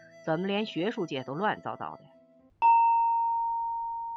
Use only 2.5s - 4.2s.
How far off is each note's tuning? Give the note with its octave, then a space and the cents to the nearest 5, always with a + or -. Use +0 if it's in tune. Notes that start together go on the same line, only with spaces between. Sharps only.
A#5 -15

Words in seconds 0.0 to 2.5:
怎么连学术界都乱糟糟的？”